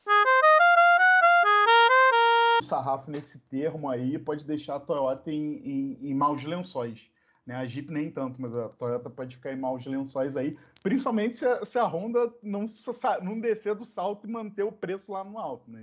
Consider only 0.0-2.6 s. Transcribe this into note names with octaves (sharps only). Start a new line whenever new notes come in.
G#4
C5
D#5
F5
F5
F#5
F5
G#4
A#4
C5
A#4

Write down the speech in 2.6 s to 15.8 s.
sarrafo nesse termo aí, pode deixar a Toyota em, em, em maus lençóis. Né? A Jeep nem tanto, mas a Toyota pode ficar em maus lençóis aí, principalmente se a, se a Honda não, não descer do salto e manter o preço lá no alto, né?